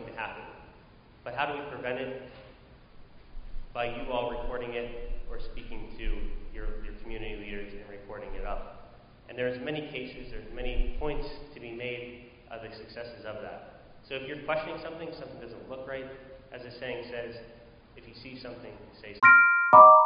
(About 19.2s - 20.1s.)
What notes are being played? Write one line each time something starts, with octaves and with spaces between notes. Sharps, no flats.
C6 F6 A#6 D7
D#5 F#5 A#5 B5 D6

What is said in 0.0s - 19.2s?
to happen. But how do we prevent it? By you all recording it or speaking to your, your community leaders and recording it up. And there's many cases, there's many points to be made of the successes of that. So if you're questioning something, something doesn't look right, as the saying says, if you see something, say